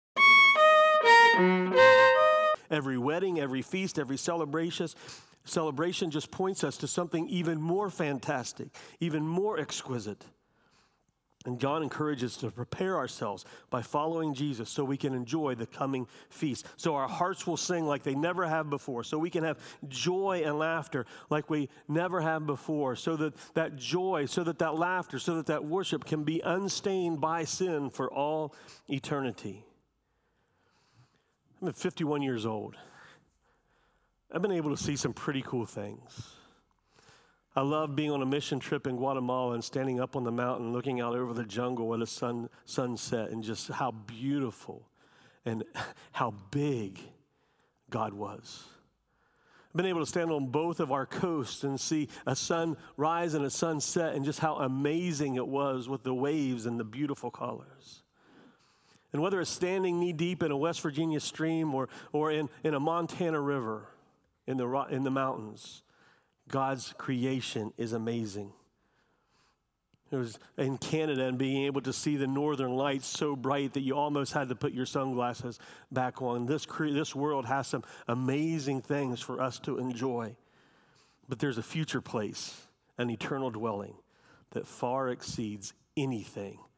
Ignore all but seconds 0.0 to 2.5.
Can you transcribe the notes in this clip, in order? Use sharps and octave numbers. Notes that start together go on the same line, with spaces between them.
C#6
D#5
A#4 A#5
F#3
C5 A#5
D#5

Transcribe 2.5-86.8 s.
every wedding, every feast, every celebration, celebration just points us to something even more fantastic, even more exquisite. And John encourages us to prepare ourselves by following Jesus so we can enjoy the coming feast. So our hearts will sing like they never have before. So we can have joy and laughter like we never have before. So that that joy, so that that laughter, so that that worship can be unstained by sin for all eternity. I'm 51 years old. I've been able to see some pretty cool things. I love being on a mission trip in Guatemala and standing up on the mountain looking out over the jungle at a sun, sunset and just how beautiful and how big God was. I've been able to stand on both of our coasts and see a sun rise and a sunset, and just how amazing it was with the waves and the beautiful colors. And whether it's standing knee deep in a West Virginia stream or, or in, in a Montana river in the, in the mountains, God's creation is amazing. It was in Canada and being able to see the northern lights so bright that you almost had to put your sunglasses back on. This, this world has some amazing things for us to enjoy. But there's a future place, an eternal dwelling that far exceeds anything